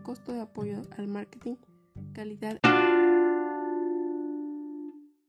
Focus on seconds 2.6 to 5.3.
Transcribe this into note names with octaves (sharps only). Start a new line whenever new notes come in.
D4 F4 F#4